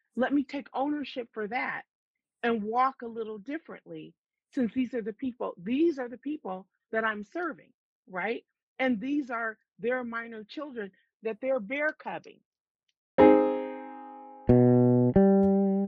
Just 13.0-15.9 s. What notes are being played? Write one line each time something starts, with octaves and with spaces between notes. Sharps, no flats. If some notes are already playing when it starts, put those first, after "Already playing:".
C4 D#4 G#4
B2
G3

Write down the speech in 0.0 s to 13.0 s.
Let me take ownership for that and walk a little differently since these are the people, these are the people that I'm serving, right? And these are their minor children that they're bear cubbing.